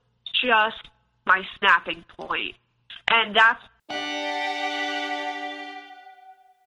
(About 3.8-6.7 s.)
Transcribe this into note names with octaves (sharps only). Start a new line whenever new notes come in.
D4 G4 F#5